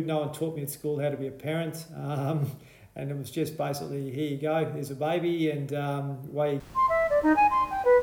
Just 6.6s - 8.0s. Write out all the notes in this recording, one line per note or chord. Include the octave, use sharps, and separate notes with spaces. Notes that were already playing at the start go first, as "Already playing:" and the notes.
C6
E5
D5
D#4
G#5
C6
G5
B4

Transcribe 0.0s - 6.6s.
No one taught me at school how to be a parent. Um, and it was just basically, here you go, there's a baby, and um, away you